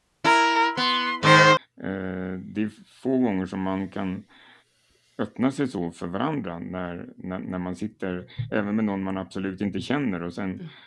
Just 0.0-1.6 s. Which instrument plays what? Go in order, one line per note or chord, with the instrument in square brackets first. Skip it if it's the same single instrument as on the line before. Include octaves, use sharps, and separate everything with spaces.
[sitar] E4 [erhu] A#4
[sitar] B3 [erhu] C6
[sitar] G#2 D#3 D#4 [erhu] C5